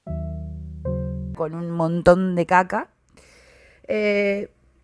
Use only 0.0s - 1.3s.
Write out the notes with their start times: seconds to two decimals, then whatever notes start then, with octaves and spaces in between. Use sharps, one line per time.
0.06 D#2 D#3 F#3 E5
0.85 D#2 C#3 F#3 C5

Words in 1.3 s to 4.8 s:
con un montón de caca. Eh,